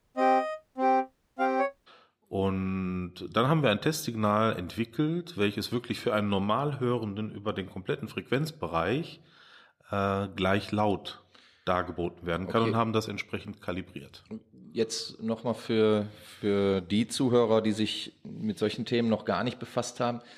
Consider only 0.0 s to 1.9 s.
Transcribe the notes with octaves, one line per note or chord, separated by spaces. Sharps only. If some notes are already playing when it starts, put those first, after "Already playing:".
C4 G4 D#5
C4 G4
C4 G4 F5
C#5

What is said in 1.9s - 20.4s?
Und dann haben wir ein Testsignal entwickelt, welches wirklich für einen Normalhörenden über den kompletten Frequenzbereich äh, gleich laut dargeboten werden kann okay. und haben das entsprechend kalibriert. Jetzt nochmal für, für die Zuhörer, die sich mit solchen Themen noch gar nicht befasst haben.